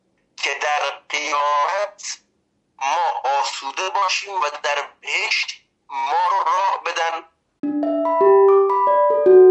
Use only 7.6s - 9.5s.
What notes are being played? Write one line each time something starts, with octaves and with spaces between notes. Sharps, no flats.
D4
E5
B5
G4
D6
B5
D5
A4
F#4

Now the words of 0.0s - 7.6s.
که در قیامت ما آسوده باشیم و در بهشت ما رو راه بدن